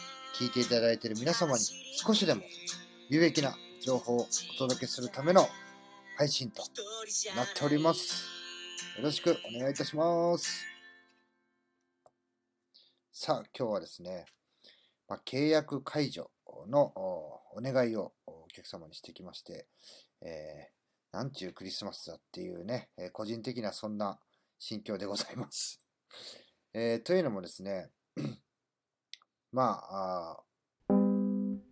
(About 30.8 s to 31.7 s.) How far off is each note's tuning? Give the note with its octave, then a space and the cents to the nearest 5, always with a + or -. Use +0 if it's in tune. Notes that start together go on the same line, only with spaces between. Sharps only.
G3 +35 B3 +45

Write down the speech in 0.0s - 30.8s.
聞いていただいている皆様に少しでも有益な情報をお届けするための配信となっております。よろしくお願いいたします。さあ、今日はですね、まあ、契約解除のお願いをお客様にしてきまして、えー、なんちゅうクリスマスだっていうね、えー個人的なそんな心境でございます。えーというのもですね、まあ、あ